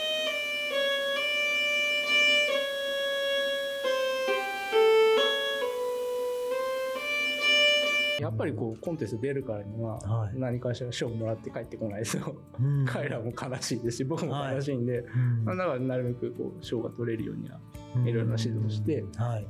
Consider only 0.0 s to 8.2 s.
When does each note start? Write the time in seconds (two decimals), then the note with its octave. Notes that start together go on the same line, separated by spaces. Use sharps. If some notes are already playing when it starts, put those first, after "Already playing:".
Already playing: D#5
0.27 D5
0.72 C#5
1.16 D5
2.05 D5
2.50 C#5
3.84 C5
4.28 G4
4.72 A4
5.17 C#5
5.62 B4
6.51 C5
6.95 D5
7.40 D5
7.85 D5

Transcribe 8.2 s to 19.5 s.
やっぱりこうコンテスト出るからにははい。何かしら賞もらって帰ってこないとうん。彼らも悲しいですし僕も悲しいんで、うんまあだからなるべくこう賞が取れるようにはいろいろな指導をしてはい。